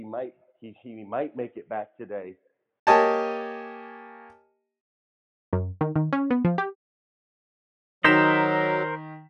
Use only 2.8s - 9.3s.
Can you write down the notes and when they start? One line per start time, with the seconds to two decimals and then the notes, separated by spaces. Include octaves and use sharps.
2.87 A#3 G4 C#5 D#5 G#5 A5
5.53 F#2
5.81 D#3
5.96 D#3
6.13 C#4
6.30 B3
6.45 F3
6.58 G4
8.04 D#3 F#3 A#4 C5 D#5 B6 E7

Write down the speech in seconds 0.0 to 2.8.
might he he might make it back today.